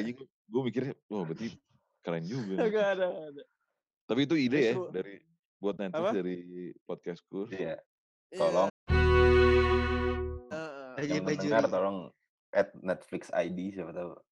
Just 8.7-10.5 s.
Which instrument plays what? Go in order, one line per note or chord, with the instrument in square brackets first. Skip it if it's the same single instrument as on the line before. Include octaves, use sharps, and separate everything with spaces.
[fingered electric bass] D#1 [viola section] B3 F#4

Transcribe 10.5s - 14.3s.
Iya. Bajai yang Bajuri. mendengar tolong add Netflix ID siapa tahu